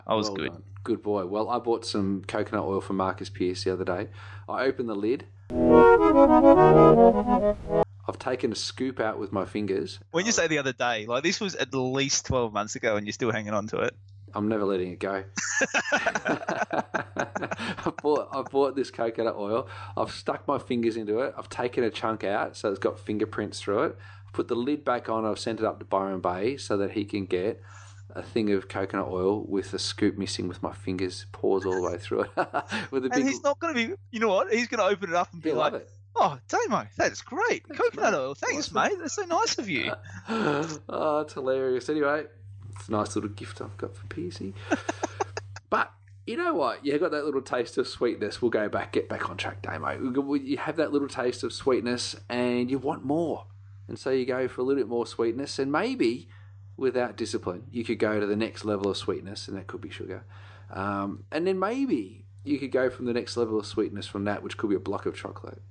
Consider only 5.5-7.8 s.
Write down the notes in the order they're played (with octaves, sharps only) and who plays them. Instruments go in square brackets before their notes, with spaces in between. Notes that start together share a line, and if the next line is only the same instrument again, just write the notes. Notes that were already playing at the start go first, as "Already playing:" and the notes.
Already playing: [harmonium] E2 B2
F#4 A#4
E4 G#4
D#4
C#4 E4
B3 D#4
C#4 E4
D#2 D#3 D#4 F#4
E4 G#4
F#3 A#3
G#3 B3
G#3 B3
F#3
G#3
E3 G#3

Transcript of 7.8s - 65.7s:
I've taken a scoop out with my fingers. When you uh, say the other day, like this was at least twelve months ago, and you're still hanging on to it. I'm never letting it go. I bought I bought this coconut oil. I've stuck my fingers into it. I've taken a chunk out, so it's got fingerprints through it. I've put the lid back on. I've sent it up to Byron Bay so that he can get a thing of coconut oil with a scoop missing with my fingers, pours all the way through it. with a And big, he's not going to be, you know what? He's going to open it up and be he'll like, oh, Damo, that's great. Coconut mate. oil. Thanks, Awesome. mate. That's so nice of you. oh, it's hilarious. Anyway, it's a nice little gift I've got for PC. but you know what? You got that little taste of sweetness. We'll go back, get back on track, Damo. You have that little taste of sweetness, and you want more, and so you go for a little bit more sweetness, and maybe without discipline, you could go to the next level of sweetness, and that could be sugar, um, and then maybe you could go from the next level of sweetness from that, which could be a block of chocolate.